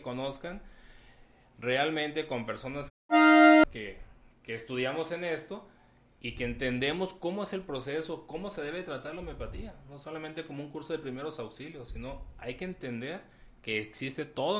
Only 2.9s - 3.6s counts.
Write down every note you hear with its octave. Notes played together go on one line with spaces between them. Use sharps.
D#4 F5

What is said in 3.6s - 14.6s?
que, que estudiamos en esto y que entendemos cómo es el proceso, cómo se debe tratar la homeopatía, no solamente como un curso de primeros auxilios, sino hay que entender que existe toda